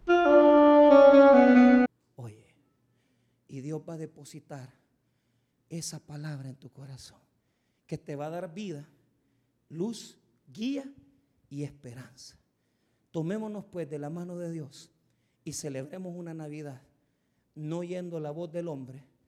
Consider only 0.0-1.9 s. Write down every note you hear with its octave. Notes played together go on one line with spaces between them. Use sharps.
F4
D4
C#4
C#4
B3
B3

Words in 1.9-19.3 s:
oye. Y Dios va a depositar esa palabra en tu corazón, que te va a dar vida, luz, guía y esperanza. Tomémonos pues de la mano de Dios y celebremos una Navidad no oyendo la voz del hombre,